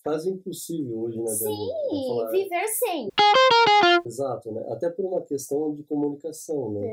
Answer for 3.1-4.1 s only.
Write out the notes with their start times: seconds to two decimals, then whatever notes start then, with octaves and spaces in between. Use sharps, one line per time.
3.19 G#4
3.35 C5
3.51 A#4
3.67 G#4
3.83 F4